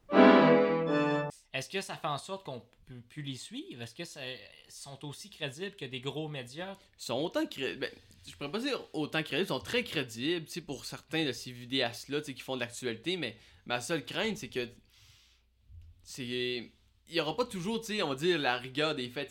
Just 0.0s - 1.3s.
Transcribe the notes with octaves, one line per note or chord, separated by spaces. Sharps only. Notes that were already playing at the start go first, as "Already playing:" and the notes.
G3 G#3 B3 C4 D4 E4
E3
D3 A5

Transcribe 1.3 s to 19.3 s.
Est-ce que ça fait en sorte qu'on peut plus les suivre? Est-ce que ça- sont aussi crédibles que des gros médias? Ils sont autant crédibles. Ben, je pourrais pas dire autant crédibles, ils sont très crédibles, pour certains de ces vidéastes-là, qui font de l'actualité, mais ma seule crainte, c'est que. C'est. Il y aura pas toujours, on va dire, la rigueur des faits.